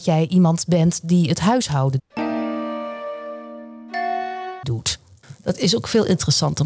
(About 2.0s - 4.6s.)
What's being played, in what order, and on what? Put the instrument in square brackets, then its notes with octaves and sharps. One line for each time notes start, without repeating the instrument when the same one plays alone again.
[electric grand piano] A#3 D#4 [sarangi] D5 [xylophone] E5 G5 A5
[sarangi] F#4 [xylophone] F5 F#5 A6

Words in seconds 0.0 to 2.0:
jij iemand bent die het huishouden